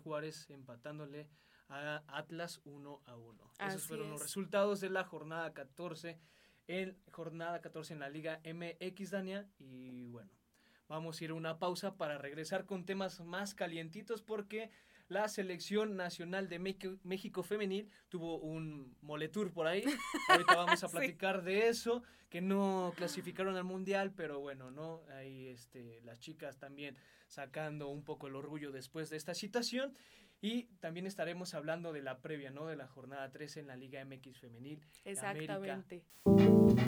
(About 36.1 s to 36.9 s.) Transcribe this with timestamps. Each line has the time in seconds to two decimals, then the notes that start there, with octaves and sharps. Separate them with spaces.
36.26 A2 E3 G3
36.46 A3
36.65 B2